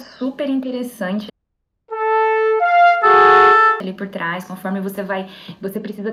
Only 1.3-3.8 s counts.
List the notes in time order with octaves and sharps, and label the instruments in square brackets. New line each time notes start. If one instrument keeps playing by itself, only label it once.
[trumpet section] A4
F5
[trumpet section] F#4 G#4 [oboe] A4